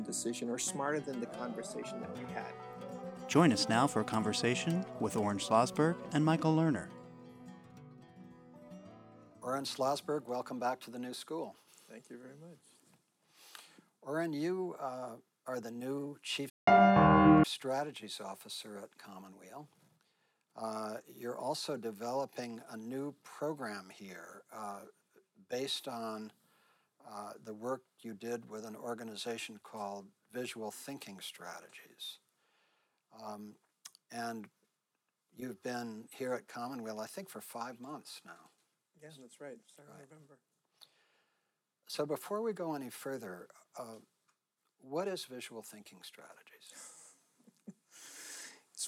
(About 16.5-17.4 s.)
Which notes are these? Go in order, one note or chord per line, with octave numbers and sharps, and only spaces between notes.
G3 F5
D#2
D#3